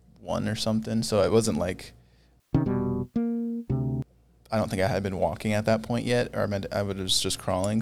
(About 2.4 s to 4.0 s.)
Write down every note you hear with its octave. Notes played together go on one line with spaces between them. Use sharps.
C3 D#3 C#4
F1 B2 G3
A#3
D2 C3